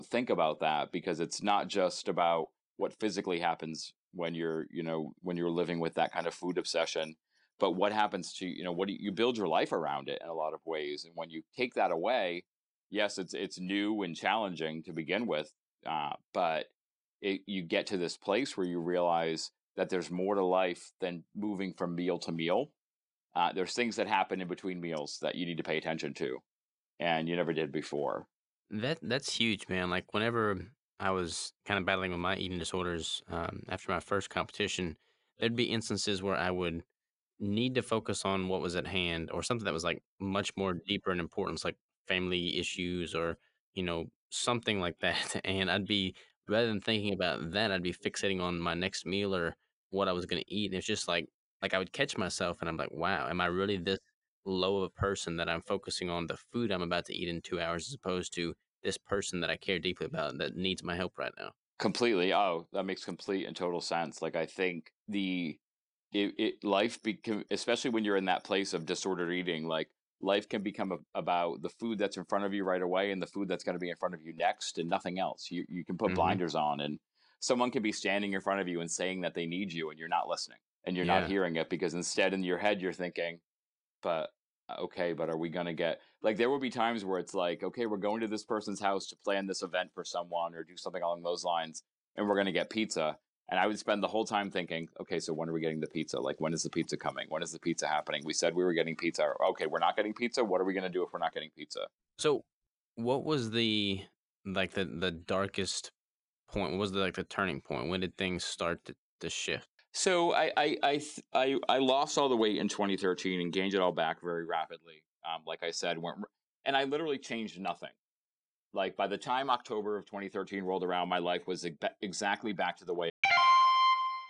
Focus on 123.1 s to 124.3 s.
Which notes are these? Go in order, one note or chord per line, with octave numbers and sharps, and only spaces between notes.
G5
F5
C6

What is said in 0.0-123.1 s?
think about that because it's not just about what physically happens when you're, you know, when you're living with that kind of food obsession, but what happens to, you know, what do you, you build your life around it in a lot of ways. And when you take that away, yes, it's, it's new and challenging to begin with. Uh, but it, you get to this place where you realize that there's more to life than moving from meal to meal. Uh, there's things that happen in between meals that you need to pay attention to, and you never did before. That that's huge, man. Like whenever I was kind of battling with my eating disorders um, after my first competition, there'd be instances where I would need to focus on what was at hand or something that was like much more deeper in importance, like family issues or you know something like that. And I'd be rather than thinking about that, I'd be fixating on my next meal or what I was going to eat. And it's just like like I would catch myself and I'm like, wow, am I really this low of a person that I'm focusing on the food I'm about to eat in two hours as opposed to this person that I care deeply about that needs my help right now? Completely. Oh, that makes complete and total sense. Like I think the it, it life become especially when you're in that place of disordered eating like life can become a, about the food that's in front of you right away and the food that's going to be in front of you next and nothing else. You you can put hmm blinders on and someone can be standing in front of you and saying that they need you and you're not listening and you're not hearing it because instead in your head you're thinking but okay but are we going to get like there will be times where it's like okay we're going to this person's house to plan this event for someone or do something along those lines and we're going to get pizza and I would spend the whole time thinking, okay, so when are we getting the pizza? Like, when is the pizza coming? When is the pizza happening? We said we were getting pizza. Okay, we're not getting pizza. What are we going to do if we're not getting pizza? So, what was the like the the darkest point? What was the like the turning point? When did things start to, to shift? So I I, I th- I I lost all the weight in 2013 and gained it all back very rapidly. Um, like I said, went, and I literally changed nothing. Like by the time October of 2013 rolled around, my life was ex- exactly back to the way